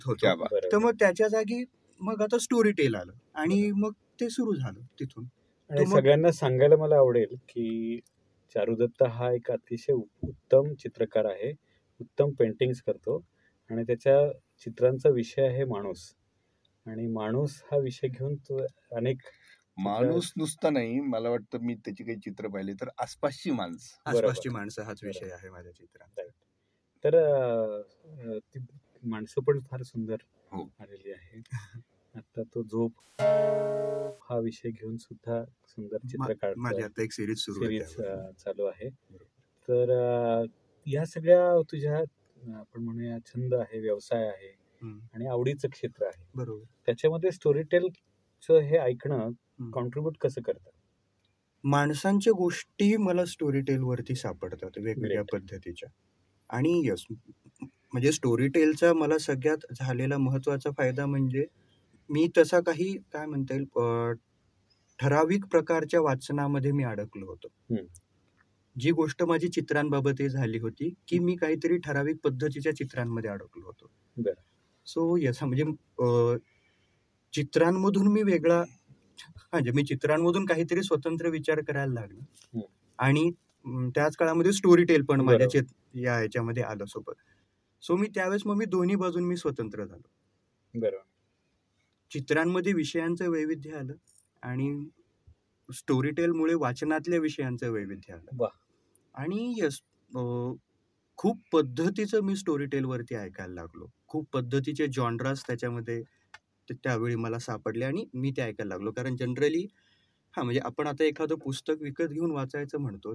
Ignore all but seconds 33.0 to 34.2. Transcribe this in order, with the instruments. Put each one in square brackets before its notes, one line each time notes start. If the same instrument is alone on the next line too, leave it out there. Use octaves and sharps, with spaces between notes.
[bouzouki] C#3 A3 D#4